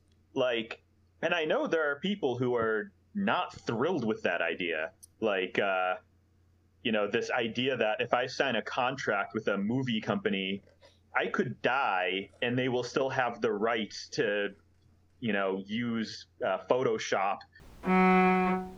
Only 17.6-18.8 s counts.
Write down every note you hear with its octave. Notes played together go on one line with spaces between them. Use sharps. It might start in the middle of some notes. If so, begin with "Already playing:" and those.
F#3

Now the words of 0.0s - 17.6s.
Like, and I know there are people who are not thrilled with that idea. Like, uh, you know, this idea that if I sign a contract with a movie company, I could die and they will still have the right to, you know, use uh, Photoshop